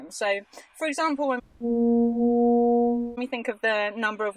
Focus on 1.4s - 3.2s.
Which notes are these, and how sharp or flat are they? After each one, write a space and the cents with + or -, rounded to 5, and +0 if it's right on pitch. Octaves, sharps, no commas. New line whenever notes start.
A#3 +15
A#3 +35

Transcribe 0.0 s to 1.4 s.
them. So, for example, when